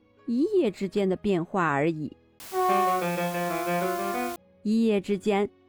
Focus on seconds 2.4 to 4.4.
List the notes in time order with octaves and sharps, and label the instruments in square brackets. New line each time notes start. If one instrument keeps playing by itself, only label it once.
[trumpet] F#4
[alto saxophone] G3
F#3
F3
[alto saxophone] F3 [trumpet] F4
[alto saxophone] F3
E3
F3
F#3
G3
B3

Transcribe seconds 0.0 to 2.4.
一夜之间的变化而已。